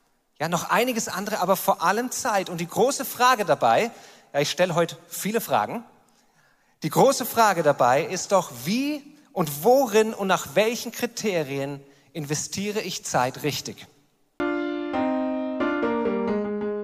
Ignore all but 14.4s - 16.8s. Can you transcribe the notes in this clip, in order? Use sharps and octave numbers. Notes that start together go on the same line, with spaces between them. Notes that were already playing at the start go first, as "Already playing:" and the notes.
Already playing: D4 F4
C4 D#4
D4 F4
A#3 D4
G3 A#3
G#3
G#3
G#3